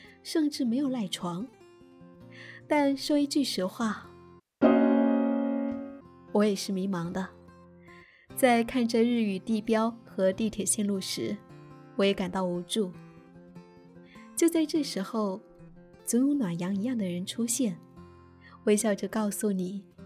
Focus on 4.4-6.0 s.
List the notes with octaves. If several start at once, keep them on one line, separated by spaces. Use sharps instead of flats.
A#3 C#4 F#4 C5 D#5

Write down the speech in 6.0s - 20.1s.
我也是迷茫的。在看着日语地标和地铁线路时，我也感到无助。就在这时候，总有暖阳一样的人出现。微笑着告诉你，